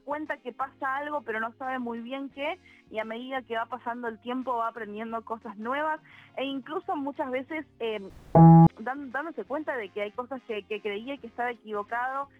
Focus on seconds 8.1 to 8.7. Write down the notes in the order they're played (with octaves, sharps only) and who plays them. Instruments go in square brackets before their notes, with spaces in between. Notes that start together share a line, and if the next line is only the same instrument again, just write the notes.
[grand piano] E3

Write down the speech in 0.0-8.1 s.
cuenta que pasa algo, pero no sabe muy bien qué, y a medida que va pasando el tiempo va aprendiendo cosas nuevas, e incluso muchas veces eh,